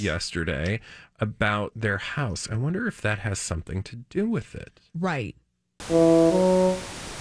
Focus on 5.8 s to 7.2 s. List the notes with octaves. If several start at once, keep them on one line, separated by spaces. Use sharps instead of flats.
E3
F#3